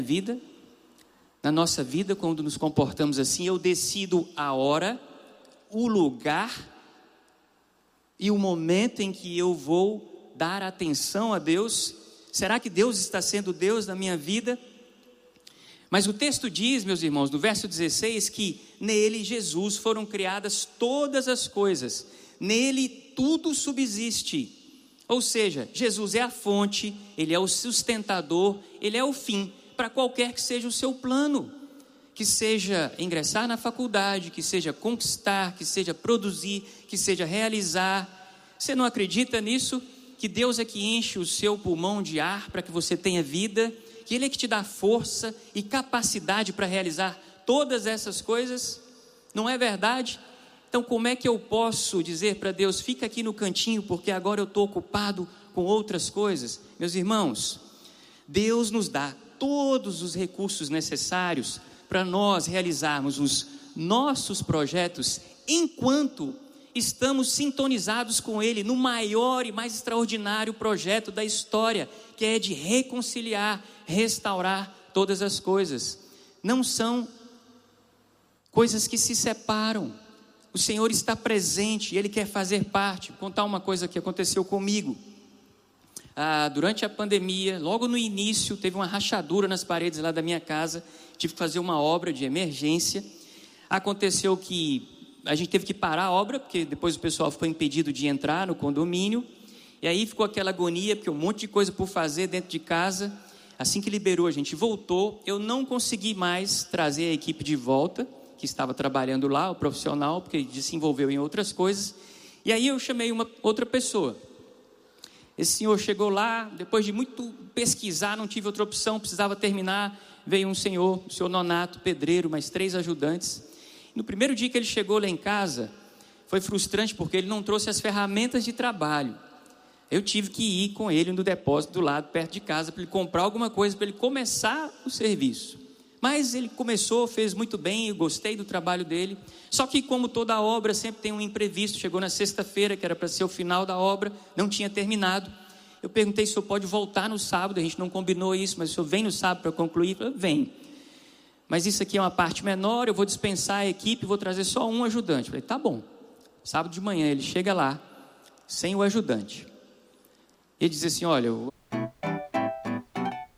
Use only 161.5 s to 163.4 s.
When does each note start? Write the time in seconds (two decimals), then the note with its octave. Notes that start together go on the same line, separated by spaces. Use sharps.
161.72 B2 A3 E4
162.03 E3 G3 D4 D5 F#5
162.34 A2 G3 C4 E4 E5 G5
162.65 A2 G3 B3
162.96 C3 F#3 B3 F#5 A5
163.05 G5
163.11 F#5 A5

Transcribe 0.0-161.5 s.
vida? Na nossa vida, quando nos comportamos assim, eu decido a hora, o lugar e o momento em que eu vou dar atenção a Deus? Será que Deus está sendo Deus na minha vida? Mas o texto diz, meus irmãos, no verso 16, que nele, Jesus, foram criadas todas as coisas, nele tudo subsiste. Ou seja, Jesus é a fonte, ele é o sustentador, ele é o fim para qualquer que seja o seu plano que seja ingressar na faculdade, que seja conquistar, que seja produzir, que seja realizar. Você não acredita nisso? Que Deus é que enche o seu pulmão de ar para que você tenha vida, que Ele é que te dá força e capacidade para realizar todas essas coisas? Não é verdade? Então, como é que eu posso dizer para Deus, fica aqui no cantinho, porque agora eu estou ocupado com outras coisas? Meus irmãos, Deus nos dá todos os recursos necessários para nós realizarmos os nossos projetos enquanto estamos sintonizados com Ele no maior e mais extraordinário projeto da história, que é de reconciliar, restaurar todas as coisas. Não são coisas que se separam. O Senhor está presente, Ele quer fazer parte. Vou contar uma coisa que aconteceu comigo. ah, durante a pandemia, logo no início, teve uma rachadura nas paredes lá da minha casa, tive que fazer uma obra de emergência. Aconteceu que a gente teve que parar a obra, porque depois o pessoal ficou impedido de entrar no condomínio. E aí ficou aquela agonia, porque um monte de coisa por fazer dentro de casa. Assim que liberou, a gente voltou. Eu não consegui mais trazer a equipe de volta, que estava trabalhando lá, o profissional, porque se envolveu em outras coisas. E aí eu chamei uma outra pessoa. Esse senhor chegou lá, depois de muito pesquisar, não tive outra opção, precisava terminar. Veio um senhor, o senhor Nonato, pedreiro, mais três ajudantes. No primeiro dia que ele chegou lá em casa, foi frustrante porque ele não trouxe as ferramentas de trabalho. Eu tive que ir com ele no depósito do lado, perto de casa, para ele comprar alguma coisa, para ele começar o serviço. Mas ele começou, fez muito bem, eu gostei do trabalho dele. Só que, como toda obra, sempre tem um imprevisto. Chegou na sexta-feira, que era para ser o final da obra, não tinha terminado. Eu perguntei se o senhor pode voltar no sábado, a gente não combinou isso, mas o senhor vem no sábado para concluir? Falou, vem. Mas isso aqui é uma parte menor, eu vou dispensar a equipe, vou trazer só um ajudante. Falei, tá bom. Sábado de manhã ele chega lá, sem o ajudante. Ele diz assim: Olha, o